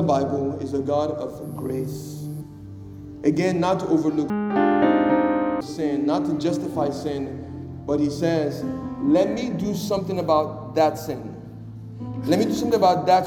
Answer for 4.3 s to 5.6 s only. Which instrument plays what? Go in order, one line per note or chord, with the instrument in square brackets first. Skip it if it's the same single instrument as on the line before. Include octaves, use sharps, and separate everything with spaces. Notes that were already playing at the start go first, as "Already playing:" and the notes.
Already playing: [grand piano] G#3
G4
D4 F4
C4 D#4
C4 D#4